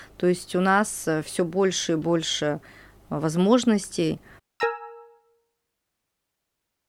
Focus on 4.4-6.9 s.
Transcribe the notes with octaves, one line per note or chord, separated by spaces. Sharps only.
A#4 G#5 A#5 E6